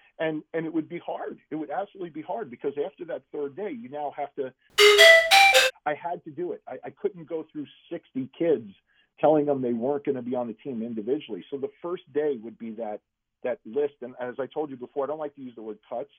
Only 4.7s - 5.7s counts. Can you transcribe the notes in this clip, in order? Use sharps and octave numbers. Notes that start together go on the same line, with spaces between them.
G#4
E5
G5
C5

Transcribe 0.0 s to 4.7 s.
and, and it would be hard. It would absolutely be hard because after that third day, you now have to,